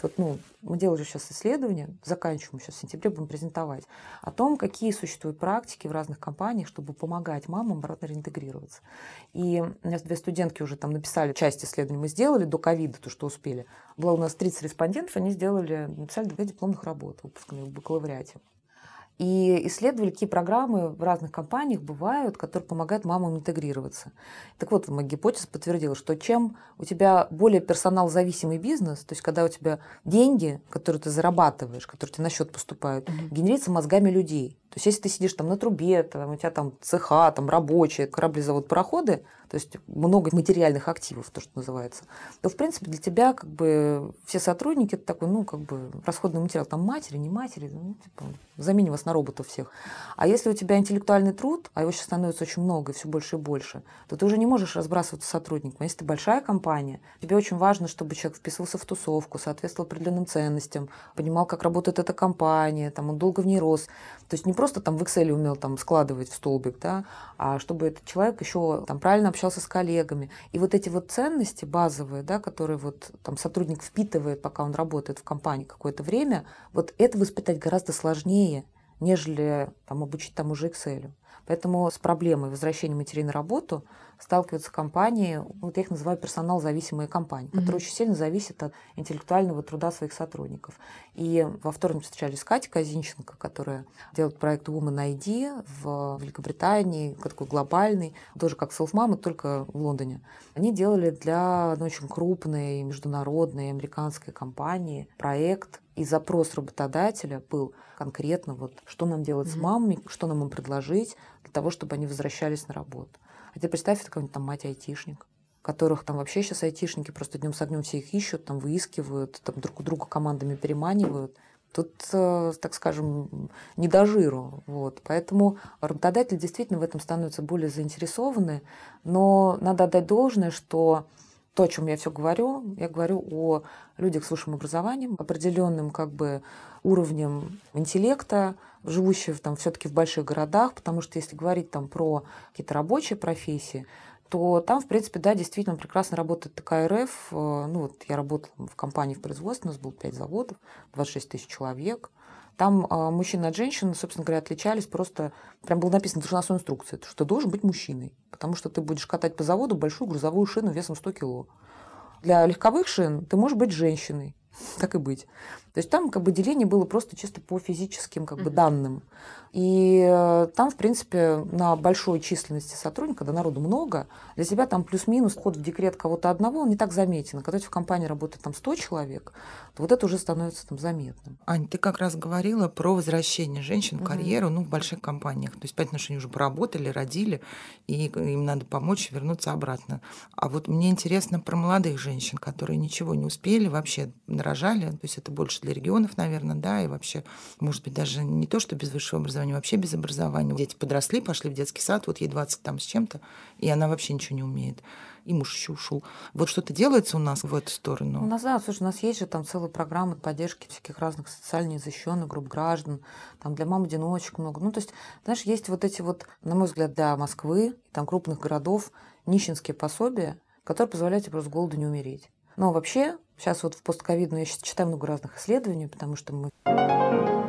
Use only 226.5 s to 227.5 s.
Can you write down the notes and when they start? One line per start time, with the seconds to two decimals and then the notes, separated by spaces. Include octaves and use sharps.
226.66 C#3 F#3 A#3 F5
226.78 F#5
226.89 G#5
227.00 C5
227.11 A#2 F3 G#3 A#4
227.27 G#4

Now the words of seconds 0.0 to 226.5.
Вот, ну, мы делали сейчас исследование, заканчиваем сейчас в сентябре, будем презентовать, о том, какие существуют практики в разных компаниях, чтобы помогать мамам обратно реинтегрироваться. И у нас две студентки уже там написали, часть исследований мы сделали до ковида, то, что успели. Было у нас 30 респондентов, они сделали, написали две дипломных работы выпускные в бакалавриате. И исследовали, какие программы в разных компаниях бывают, которые помогают мамам интегрироваться. Так вот, моя гипотеза подтвердила, что чем у тебя более персонал-зависимый бизнес, то есть когда у тебя деньги, которые ты зарабатываешь, которые тебе на счет поступают, генерится мозгами людей. То есть если ты сидишь там на трубе, там, у тебя там цеха, там рабочие, корабли, завод, пароходы, то есть много материальных активов, то, что называется, то, в принципе, для тебя как бы все сотрудники, это такой, ну, как бы расходный материал, там матери, не матери, ну, типа, заменим вас на роботов всех. А если у тебя интеллектуальный труд, а его сейчас становится очень много и все больше и больше, то ты уже не можешь разбрасываться сотрудником. Если ты большая компания, тебе очень важно, чтобы человек вписывался в тусовку, соответствовал определенным ценностям, понимал, как работает эта компания, там, он долго в ней рос. То есть не просто там в Excel умел там складывать в столбик, да, а чтобы этот человек еще там правильно общался с коллегами. И вот эти вот ценности базовые, да, которые вот там сотрудник впитывает, пока он работает в компании какое-то время, вот это воспитать гораздо сложнее, нежели там, обучить тому же Excel. Поэтому с проблемой возвращения матерей на работу сталкиваются компании, вот я их называю персонал-зависимые компании, которые очень сильно зависят от интеллектуального труда своих сотрудников. И во вторник встречались с Катей Казинченко, которая делает проект Woman ID в Великобритании, такой глобальный, тоже как Self-Mama, только в Лондоне. Они делали для одной очень крупной международной американской компании проект и запрос работодателя был конкретно вот, что нам делать с мамами, что нам им предложить для того, чтобы они возвращались на работу. А теперь представь, это какой-нибудь там мать-айтишник, которых там вообще сейчас айтишники просто днем с огнем все их ищут, там выискивают, там друг у друга командами переманивают. Тут, э, так скажем, не до жиру. Вот. Поэтому работодатели действительно в этом становятся более заинтересованы. Но надо отдать должное, что то, о чем я все говорю, я говорю о людях с высшим образованием, определенным как бы уровнем интеллекта, живущих там все-таки в больших городах, потому что если говорить там про какие-то рабочие профессии, то там, в принципе, да, действительно прекрасно работает такая РФ. Ну, вот я работала в компании в производстве, у нас было 5 заводов, 26 тысяч человек. Там э, мужчины от женщин, собственно говоря, отличались просто... Прям было написано должностной инструкции, что ты должен быть мужчиной, потому что ты будешь катать по заводу большую грузовую шину весом 100 кило. Для легковых шин ты можешь быть женщиной, так и быть. То есть там как бы деление было просто чисто по физическим как бы данным. И э, там, в принципе, на большой численности сотрудников, когда народу много, для себя там плюс-минус ход в декрет кого-то одного, он не так заметен. Когда в компании работает там 100 человек, то вот это уже становится там заметным. Ань, ты как раз говорила про возвращение женщин в карьеру, угу. ну, в больших компаниях. То есть, понятно, что они уже поработали, родили, и им надо помочь вернуться обратно. А вот мне интересно про молодых женщин, которые ничего не успели, вообще нарожали, то есть это больше для регионов, наверное, да, и вообще, может быть, даже не то, что без высшего образования, вообще без образования. Дети подросли, пошли в детский сад, вот ей 20 там с чем-то, и она вообще ничего не умеет. И муж еще ушел. Вот что-то делается у нас в эту сторону? У нас, да, слушай, у нас есть же там целые программы поддержки всяких разных социально незащищенных групп граждан, там для мам-одиночек много. Ну, то есть, знаешь, есть вот эти вот, на мой взгляд, для Москвы, там крупных городов, нищенские пособия, которые позволяют тебе просто с голоду не умереть. Но вообще, сейчас вот в постковидную я сейчас читаю много разных исследований, потому что мы